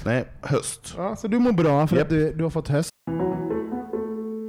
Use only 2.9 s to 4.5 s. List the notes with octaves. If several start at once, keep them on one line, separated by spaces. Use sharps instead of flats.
E3
F#3
E3
A3
B3
A3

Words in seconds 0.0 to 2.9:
Nej, höst. Ja, så du mår bra för Japp. att du, du har fått höst?